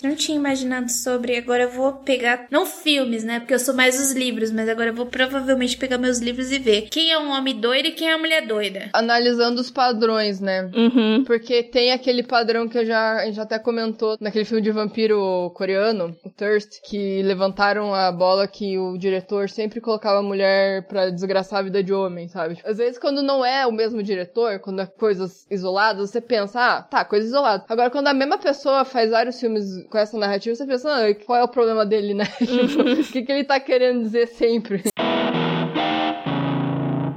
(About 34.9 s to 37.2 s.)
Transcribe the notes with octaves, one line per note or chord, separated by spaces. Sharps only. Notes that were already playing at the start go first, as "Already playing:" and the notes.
G#3 A#3 B3 E4
E3 F#3 B3 A#4
D#4 C5 D5 F5 G5
E2 C#3